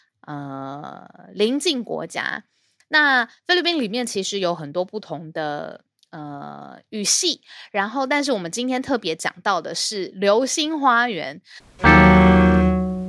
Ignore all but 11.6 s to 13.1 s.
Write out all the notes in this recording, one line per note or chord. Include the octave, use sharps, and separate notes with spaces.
D#2 D#3 F3 F#3 A#3 G4 A4